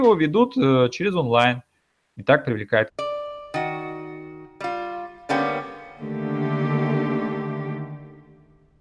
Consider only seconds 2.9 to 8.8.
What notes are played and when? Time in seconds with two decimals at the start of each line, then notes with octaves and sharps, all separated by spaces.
2.99 D5
3.54 D#3 F#4
4.60 G3 F4
5.29 D3 G3 A#3 B3 C#4 G4
6.00 D3 D#3 A3 A#3 G4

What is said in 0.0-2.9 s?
его ведут э, через онлайн и так привлекают